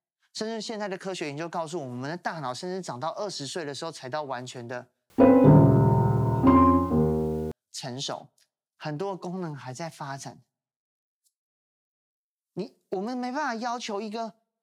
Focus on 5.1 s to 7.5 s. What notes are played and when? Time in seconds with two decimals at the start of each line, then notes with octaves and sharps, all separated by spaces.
5.18 C4 C#4 B4 C5
5.44 D#1 C#2 F#2
6.43 F2 C#4 C6
6.90 D#2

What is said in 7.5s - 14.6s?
成熟，很多功能还在发展。你我们没办法要求一个